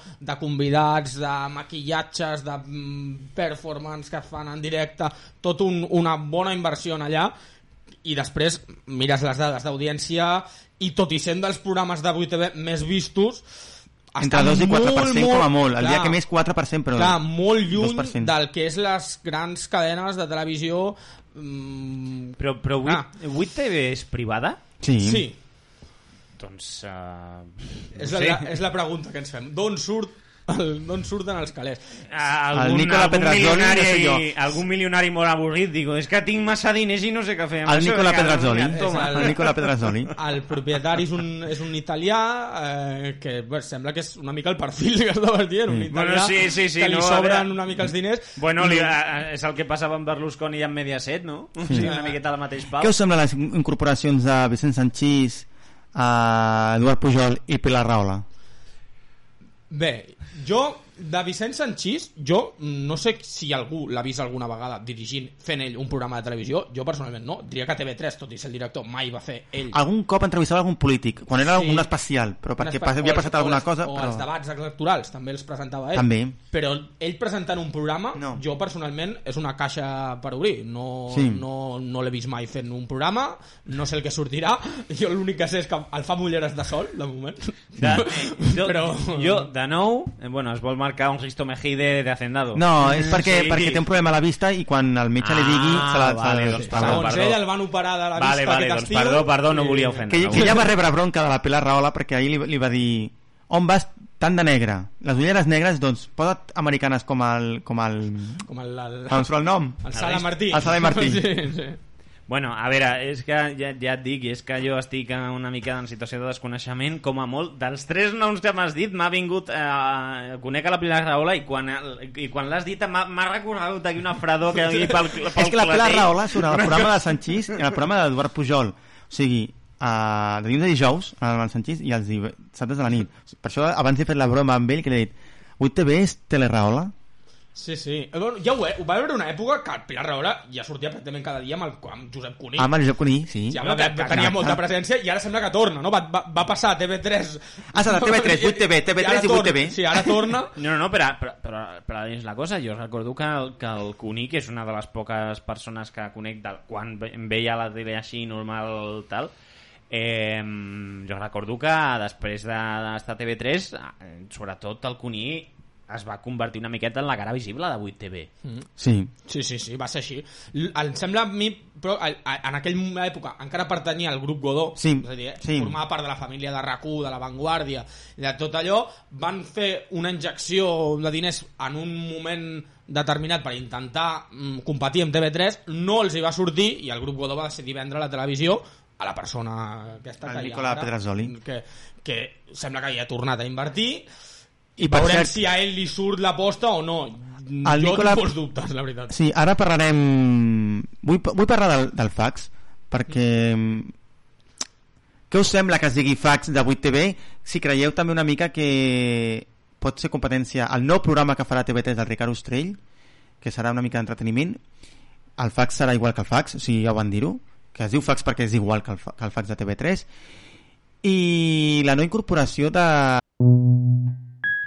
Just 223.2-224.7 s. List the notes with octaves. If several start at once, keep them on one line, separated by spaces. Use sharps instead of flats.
B2
G#6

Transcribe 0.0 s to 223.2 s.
de convidats, de maquillatges, de mm, performance que fan en directe, tot un, una bona inversió en allà, i després mires les dades d'audiència i tot i sent dels programes de 8TV més vistos Entre està 2 i 4% molt, com a molt. El clar, dia que més 4%, però... clar, molt lluny 2%. del que és les grans cadenes de televisió mm, Però, però 8, Ah. 8TV és privada? Sí. sí, Doncs... Uh, és, la, la, és la pregunta que ens fem d'on surt el, d'on surten els calés. algun, Nicola algun Pedrazzoli, milionari, no sé jo. algun milionari molt avorrit, digo, és que tinc massa diners i no sé què fer. El Nicola Pedrazzoli. Toma. El Nicola Pedrazzoli. El propietari és un, és un italià eh, que bé, sembla que és una mica el perfil que estaves dient, un Mm. italià Bueno, sí, sí, sí, que li no, sobren una mica els diners. Bueno, li, no- eh, és el que passava amb Berlusconi i amb Mediaset, no? Sí. O sigui, una miqueta al mateix pal. Què us semblen les incorporacions de Vicent Sanchís, a Eduard Pujol i Pilar Rahola? Bé, jo, de Vicent Sanchís, jo no sé si algú l'ha vist alguna vegada dirigint, fent ell un programa de televisió, jo personalment no, diria que TV3, tot i ser el director, mai va fer ell. Algun cop entrevistava algun polític, quan era Sí. un especial, però perquè pas, havia o els- passat o alguna els- cosa... O però... els debats electorals també els presentava ell. També. Però ell presentant un programa, No. jo personalment és una caixa per obrir. No, Sí. no, no l'he vist mai fent un programa, no sé el que sortirà. Jo l'únic que sé és que el fa mulleres de sol, de moment. De, jo, Però- jo, de nou, eh, bueno, es vol marcar un Risto Mejide de Hacendado. No, és perquè, Sí. perquè té un problema a la vista i quan el metge li digui... Ah, se la, vale, se la- doncs perdó, Segons perdó. ell el van operar de la Vale, vista vale, aquest doncs perdó, perdó, no volia ofendre. que, no que ja va rebre bronca de la Pilar Rahola perquè ahir li, li va dir on vas tan de negre? Les ulleres negres, doncs, posa't americanes com el... Com el... Com el, el, Com surt el nom? el Sala Martí. El Sala Martí. Sí, sí. Bueno, a veure, és que ja, ja et dic, és que jo estic en una mica en situació de desconeixement, com a molt, dels tres noms que m'has dit, m'ha vingut, eh, conec a la Pilar Rahola i quan, i quan l'has dit m'ha recordat aquí una fredor que aquí pel, pel és que la Pilar. Rahola surt al programa de Sanchís i al programa d'Eduard Pujol. O sigui, a, de dilluns a dijous, el Sanchís, i els dissabtes de la nit. Per això, abans he fet la broma amb ell, que li he dit 8TV és Telerahola? Sí, sí. Eh, Ja ho, he, ho va haver una època que el Pilar Rahola ja sortia pràcticament cada dia amb, el, amb Josep Cuní. Amb el Josep Cuní, sí. Ja va, va, tenia molta presència i ara sembla que torna, no? Va, va, va passar a TV3... Ah, serà TV3, 8TV, TV3 ara i torna. 8TV. Sí, ara torna. No, no, no, però, però, però, però és la cosa, jo recordo que el, que el Cuní, que és una de les poques persones que conec del, quan veia la tele així normal tal, eh, jo recordo que després de- d'estar a TV3, eh, sobretot el Cuní es va convertir una miqueta en la cara visible de 8TV. Sí. Sí, sí, sí, va ser així. L- Em sembla a mi, però a- a- en aquella època encara pertanyia al grup Godó, Sí, és a dir, sí. formava part de la família de rac de la Vanguardia, i de tot allò, van fer una injecció de diners en un moment determinat per intentar mm, competir amb TV3, no els hi va sortir i el grup Godó va decidir vendre la televisió a la persona aquesta El que hi ha Nicola ara, Pedrazzoli. que, que sembla que hi ha tornat a invertir I veurem cert- si a ell li surt l'aposta o no. El jo Nicola- tinc molts dubtes, la veritat. Sí, ara parlarem... Vull, vull parlar del, del fax, perquè... Què us sembla que es digui fax de 8TV? Si creieu també una mica que pot ser competència el nou programa que farà TV3 del Ricard Ostrell, que serà una mica d'entreteniment, el fax serà igual que el fax, o sigui, ja ho van dir-ho, que es diu fax perquè és igual que el, fa- que el fax de TV3, i la no incorporació de